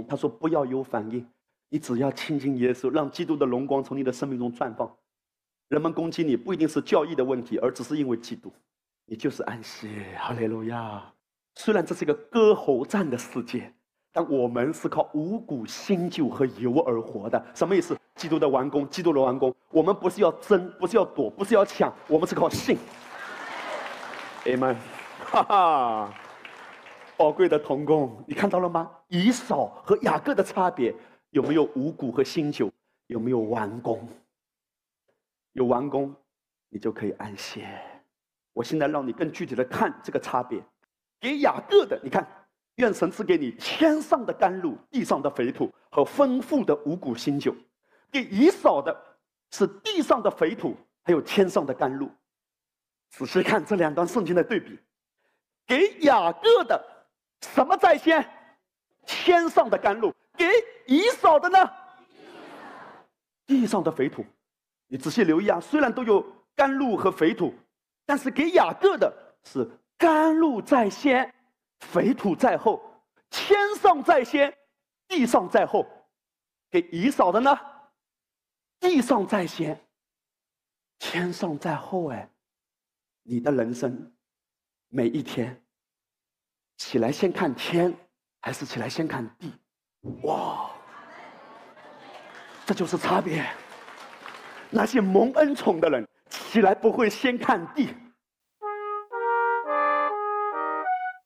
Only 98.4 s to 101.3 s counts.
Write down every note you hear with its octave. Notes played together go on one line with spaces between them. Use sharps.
G#4
G4 A#4
D4 G#4 C5 D5
G#4
D#4 G4 A#4 D5 D#5
F#5